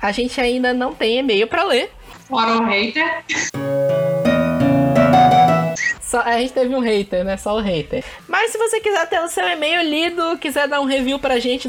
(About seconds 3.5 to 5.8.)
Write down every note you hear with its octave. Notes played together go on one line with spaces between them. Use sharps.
C#3 C#5
E3
E2 D#5
C#3
E2 E5
F#5
E3 F#5
E5